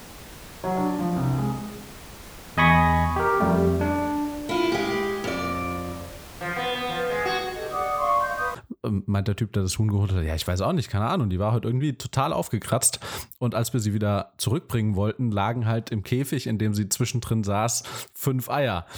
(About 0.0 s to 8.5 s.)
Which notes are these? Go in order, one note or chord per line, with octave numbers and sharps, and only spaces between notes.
F#3
D4
F3
C2
G#3
E2 D#5 G#5 B5 C#6 A#6
G4 A#4
F2 G3 A3
D4
E4 F4
G#3 G4
F2 D5
F3
B3
B3
F3
G#3
F#4
G4 A4 D#5
D5 F#5 D6 D#6
D5 F5 C6 C#6
D#5 G6
B4 D#6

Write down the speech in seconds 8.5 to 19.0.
ähm, meint der Typ, der das Huhn geholt hat, ja, ich weiß auch nicht, keine Ahnung. Die war heute irgendwie total aufgekratzt. Und als wir sie wieder zurückbringen wollten, lagen halt im Käfig, in dem sie zwischendrin saß, fünf Eier.